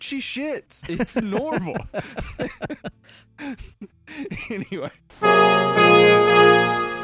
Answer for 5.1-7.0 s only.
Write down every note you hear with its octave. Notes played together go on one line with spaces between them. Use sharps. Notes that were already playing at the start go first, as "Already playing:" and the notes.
C3 F#3 A#3 G#4
A#2 F3 G#3 G#4
A#2 F3 A#3 G#4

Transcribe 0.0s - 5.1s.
She shits. It's normal. anyway.